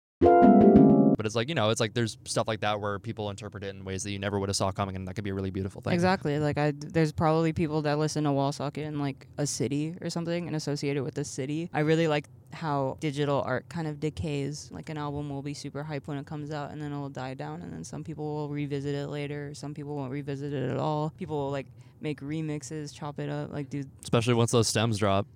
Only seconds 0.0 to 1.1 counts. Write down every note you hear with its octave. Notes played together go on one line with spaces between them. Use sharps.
C#4 F4 A4 B4 F5
G3 G#3 B3 C#4 F4 E5
G#3 A3 B3 E4 F#4 G4
D3 E3 A3 C4 C#4
A3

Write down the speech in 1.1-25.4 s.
but it's like you know, it's like there's stuff like that where people interpret it in ways that you never would have saw coming, and that could be a really beautiful thing. Exactly. Like I, there's probably people that listen to Wallsocket in like a city or something and associate it with the city. I really like how digital art kind of decays. Like an album will be super hype when it comes out and then it'll die down and then some people will revisit it later. Some people won't revisit it at all. People will like make remixes, chop it up, like do Especially once those stems drop.